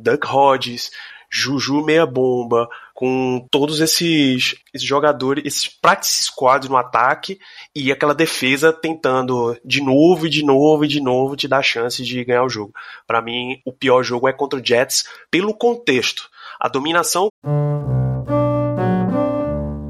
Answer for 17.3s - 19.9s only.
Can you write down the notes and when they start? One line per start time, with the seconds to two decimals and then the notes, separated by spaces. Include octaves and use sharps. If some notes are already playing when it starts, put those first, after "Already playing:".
17.45 D3
17.86 C2
18.26 B1 D4
18.77 A#1 F#3
19.12 C4 D4
19.45 D2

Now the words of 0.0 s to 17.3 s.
Duck Hodges, Juju meia bomba, com todos esses, esses jogadores, esses practice squads no ataque e aquela defesa tentando de novo e de novo e de novo te dar a chance de ganhar o jogo. Para mim, o pior jogo é contra o Jets pelo contexto. A dominação